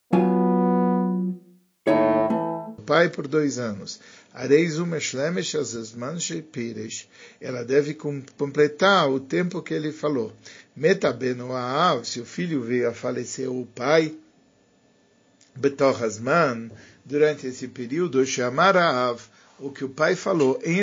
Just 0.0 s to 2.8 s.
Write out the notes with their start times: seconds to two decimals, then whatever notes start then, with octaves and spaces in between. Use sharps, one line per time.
0.13 F#3 B3 F4 G#5
1.87 D#2 A2 D#4 C#5
2.30 E3 A3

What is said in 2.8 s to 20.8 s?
pai por dois anos. Ela deve completar o tempo que ele falou. Se o filho veio a falecer o pai, Betorasman, durante esse período, chamar Aav, o que o pai falou, em